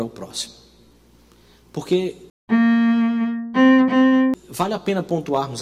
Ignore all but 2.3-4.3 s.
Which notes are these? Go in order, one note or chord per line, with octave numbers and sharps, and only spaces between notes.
A#3
C4
C4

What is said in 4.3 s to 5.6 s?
vale a pena pontuarmos